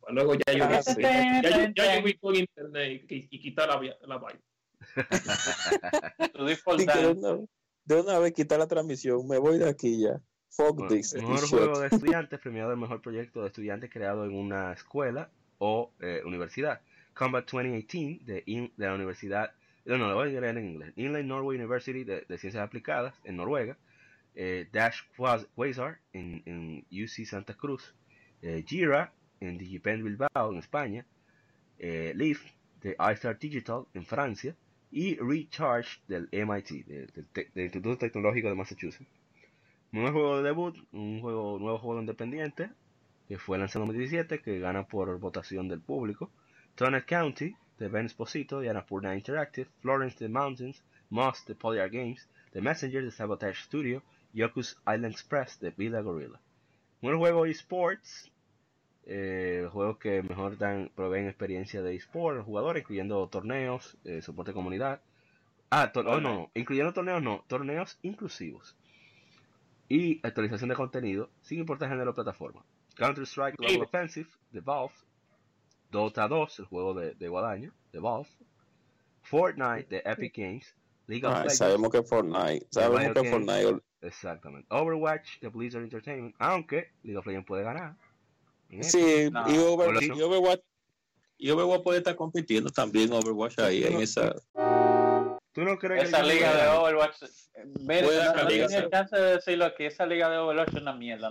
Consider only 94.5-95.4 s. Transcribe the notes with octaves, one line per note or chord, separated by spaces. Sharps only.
A#2 D#4 F#4 G4 D#5 F#5